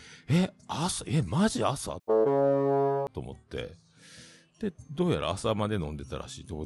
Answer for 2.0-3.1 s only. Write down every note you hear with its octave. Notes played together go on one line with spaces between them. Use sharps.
A2
C#3